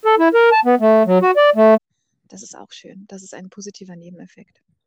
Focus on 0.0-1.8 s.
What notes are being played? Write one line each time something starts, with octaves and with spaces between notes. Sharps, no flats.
A4
E4
A#4
A5
B3
A3
F#3
F#4
D5
A3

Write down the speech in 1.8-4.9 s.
Das ist auch schön. Das ist ein positiver Nebeneffekt.